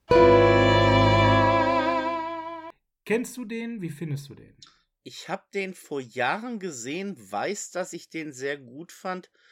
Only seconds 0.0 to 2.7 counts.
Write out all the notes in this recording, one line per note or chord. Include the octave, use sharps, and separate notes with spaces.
G#1 C4 E4 F4 B4 C#5 D5